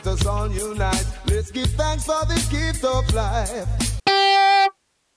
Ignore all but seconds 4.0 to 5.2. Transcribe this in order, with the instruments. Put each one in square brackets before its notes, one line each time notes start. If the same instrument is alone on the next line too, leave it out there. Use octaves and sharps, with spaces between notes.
[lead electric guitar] G4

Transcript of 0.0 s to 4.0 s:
us all unite. Let's give thanks for the gift of life.